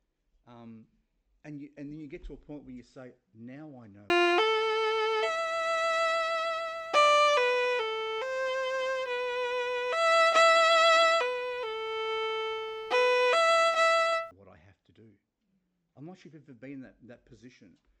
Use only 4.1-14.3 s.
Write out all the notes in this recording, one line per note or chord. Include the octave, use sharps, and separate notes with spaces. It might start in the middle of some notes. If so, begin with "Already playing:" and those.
Already playing: F4
A4
E5
D5
B4
A4
C5
B4
E5
E5
B4
A4
B4
E5
E5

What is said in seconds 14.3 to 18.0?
what I have to do. I'm not sure if you've ever been in that, that position